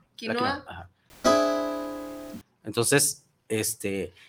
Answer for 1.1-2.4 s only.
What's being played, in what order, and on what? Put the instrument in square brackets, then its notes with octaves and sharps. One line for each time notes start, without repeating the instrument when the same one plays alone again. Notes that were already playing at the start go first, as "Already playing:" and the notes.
[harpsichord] C4 D4 E4 G#4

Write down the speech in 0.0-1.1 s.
quinoa.